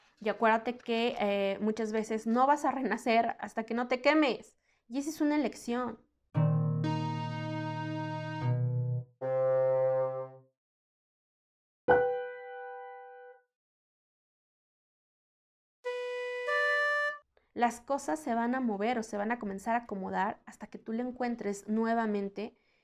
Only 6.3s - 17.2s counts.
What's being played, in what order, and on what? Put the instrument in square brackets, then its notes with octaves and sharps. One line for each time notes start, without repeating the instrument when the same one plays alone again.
[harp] A#2 D#3 C4
[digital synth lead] D#4
[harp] B2
[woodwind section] C3
[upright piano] B4 G5 F#6
[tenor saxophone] B4
[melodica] D5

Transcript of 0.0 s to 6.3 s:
Y acuérdate que eh, muchas veces no vas a renacer hasta que no te quemes. Y esa es una elección.